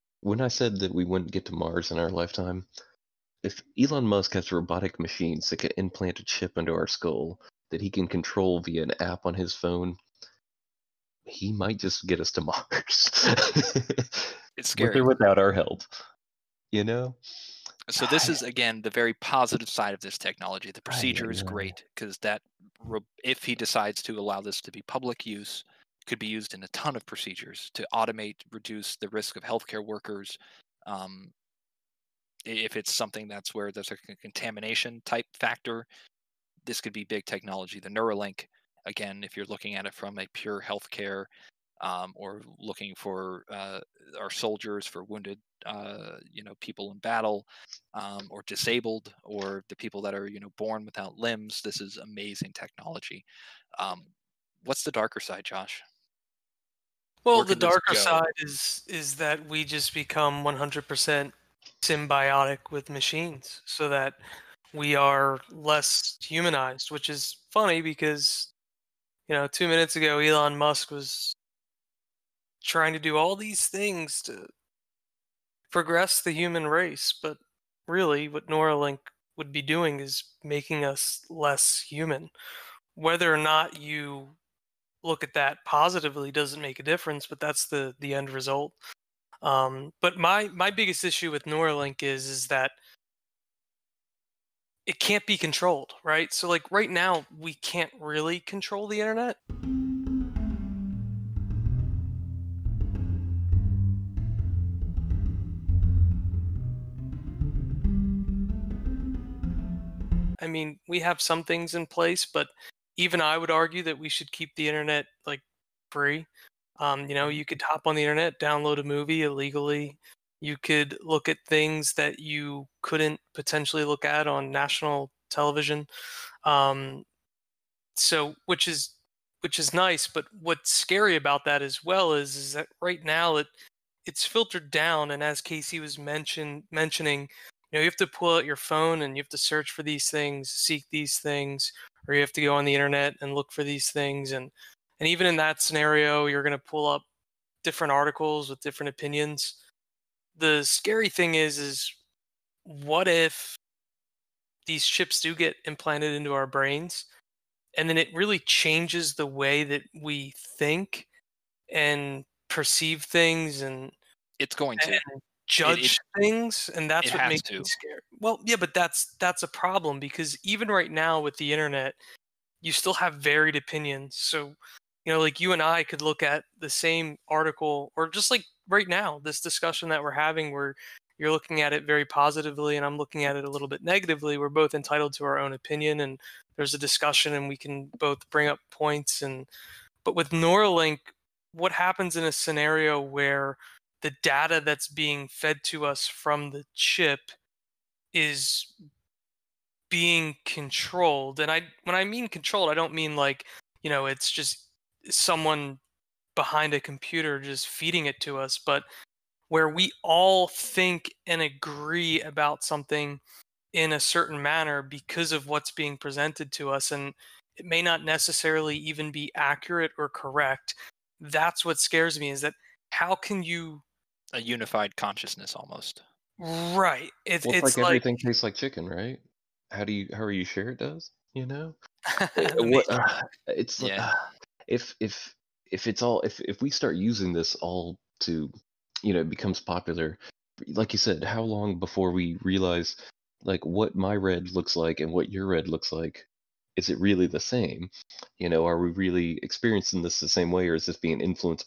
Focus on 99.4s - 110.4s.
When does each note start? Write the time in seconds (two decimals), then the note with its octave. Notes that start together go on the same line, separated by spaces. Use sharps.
99.50 B3
99.63 C4
100.07 C4
100.21 B3
100.36 A3
100.50 G3
100.93 A2
101.36 G2
101.50 A2
101.66 B2
101.79 F2
102.65 A2
102.81 G2
102.95 F2
103.52 G2
104.17 A2
104.39 F2
104.82 E2
104.97 E2
105.10 G2
105.26 E2
105.68 F2
105.83 F2
105.97 G2
106.11 F2
106.34 G2
106.56 B2
106.98 C3
107.12 D3
107.27 F3
107.41 D3
107.55 C3
107.71 G3
107.84 G3
108.28 G3
108.50 A3
108.71 B3
108.86 C4
109.00 C4
109.14 B3
109.43 F3
109.50 G3
109.58 A3
110.00 G3
110.12 F3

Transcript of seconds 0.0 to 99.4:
When I said that we wouldn't get to Mars in our lifetime, if Elon Musk has robotic machines that can implant a chip into our skull that he can control via an app on his phone, he might just get us to Mars. it's With or without our help. You know? So this is again the very positive side of this technology. The procedure is great because that, if he decides to allow this to be public use, could be used in a ton of procedures to automate, reduce the risk of healthcare workers. Um, if it's something that's where there's a contamination type factor, this could be big technology. The Neuralink, again, if you're looking at it from a pure healthcare um, or looking for uh, our soldiers for wounded, uh, you know, people in battle um, or disabled or the people that are, you know, born without limbs, this is amazing technology. Um, what's the darker side, Josh? Well, the darker side is is that we just become 100% symbiotic with machines, so that we are less humanized. Which is funny because, you know, two minutes ago, Elon Musk was trying to do all these things to progress the human race, but really, what Neuralink would be doing is making us less human. Whether or not you look at that positively doesn't make a difference, but that's the the end result. Um, but my my biggest issue with Neuralink is is that it can't be controlled, right? So like right now we can't really control the internet.